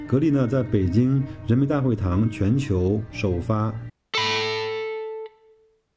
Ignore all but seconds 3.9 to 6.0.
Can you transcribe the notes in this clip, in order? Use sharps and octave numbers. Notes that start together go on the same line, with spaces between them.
A4 B5